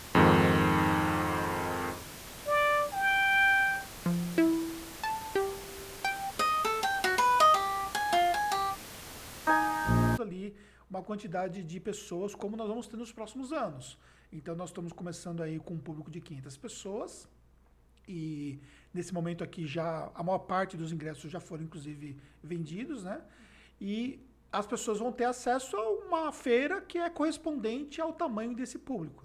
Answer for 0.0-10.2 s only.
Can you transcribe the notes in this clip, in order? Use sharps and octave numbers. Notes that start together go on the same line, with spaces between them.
F2 G#2 D#3
D5
G5
F3
E4
A5
G4
G5
D#5
A4
G5
F#4
B4
D#5
G4
G#5
F4
G#5
G4
D#4 G#5
A#1